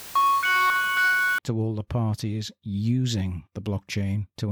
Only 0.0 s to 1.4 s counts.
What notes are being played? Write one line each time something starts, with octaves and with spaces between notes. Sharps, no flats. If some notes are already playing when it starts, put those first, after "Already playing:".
C#6
F#6 C#7 F#7
C#6
F#6 C#7 F#7